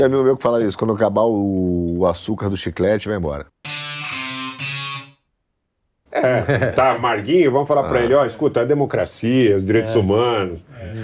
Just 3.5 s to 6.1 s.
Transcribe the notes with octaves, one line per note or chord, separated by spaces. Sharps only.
D3
C3
C#3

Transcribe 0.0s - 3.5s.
Tem amigo meu que fala isso, quando acabar o, o açúcar do chiclete, vai embora.